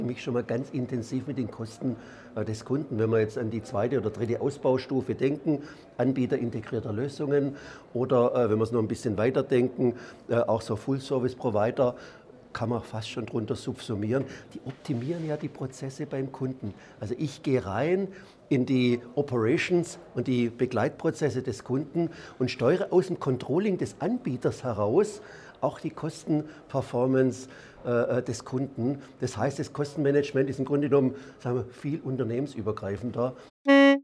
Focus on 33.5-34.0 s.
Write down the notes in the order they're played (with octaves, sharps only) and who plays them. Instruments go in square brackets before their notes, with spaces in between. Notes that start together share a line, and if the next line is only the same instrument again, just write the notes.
[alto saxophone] C#4